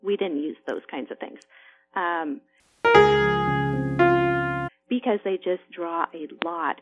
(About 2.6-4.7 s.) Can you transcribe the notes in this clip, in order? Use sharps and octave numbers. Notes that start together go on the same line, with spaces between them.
A#4
C#2 G#4
F3
C#3
C4
F4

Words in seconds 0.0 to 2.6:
We didn't use those kinds of things. Um,